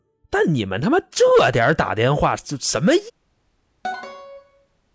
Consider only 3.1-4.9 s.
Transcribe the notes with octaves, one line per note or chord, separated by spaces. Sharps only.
F#5
C6
C#5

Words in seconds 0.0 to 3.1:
但你们他妈这点打电话就什么